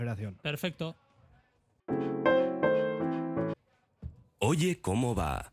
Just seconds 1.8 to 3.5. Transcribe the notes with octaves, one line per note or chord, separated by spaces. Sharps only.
C#3 F#3 A3 C4 E4
F#3 C4 E4 C5
D#3 A3 D#4 C5
E3 C4 E4
A2 E3 A3 C#4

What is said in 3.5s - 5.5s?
Oye, ¿cómo va?